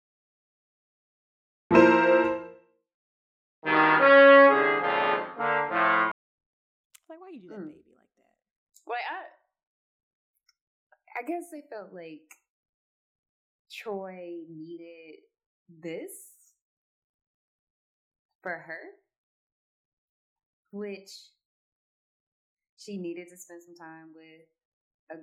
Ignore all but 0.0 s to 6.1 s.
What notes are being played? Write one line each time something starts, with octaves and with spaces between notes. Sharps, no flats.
F3 A#3 E4 A#4 C5
G2 B2 D#3
C#4
C2 D3 G#4
G#1 F2 A#2 C#3 F3
D3 A#3
A2 F3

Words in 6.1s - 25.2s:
Like, why you do that, Mm. baby, like that? Like I, I guess they felt like Troy needed this for her, which she needed to spend some time with a